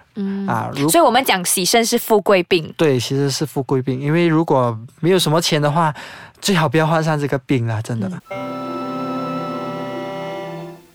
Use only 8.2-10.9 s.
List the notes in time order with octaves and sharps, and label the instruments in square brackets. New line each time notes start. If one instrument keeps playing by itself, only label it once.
[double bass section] C3 B3 C4 [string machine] E3 F4 A5 [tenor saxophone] G3 [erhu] E6